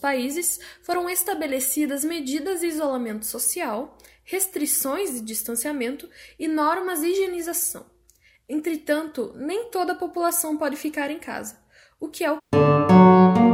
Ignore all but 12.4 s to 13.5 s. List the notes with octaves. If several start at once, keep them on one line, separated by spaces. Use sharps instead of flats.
D3
F#3
A#3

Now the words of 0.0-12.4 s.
países, foram estabelecidas medidas de isolamento social, restrições de distanciamento e normas de higienização. Entretanto, nem toda a população pode ficar em casa, o que é o